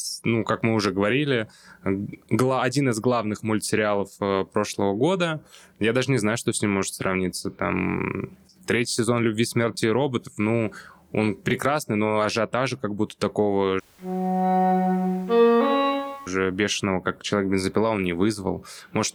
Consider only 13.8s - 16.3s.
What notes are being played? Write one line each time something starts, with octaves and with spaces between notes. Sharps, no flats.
F#3
A#3
C#4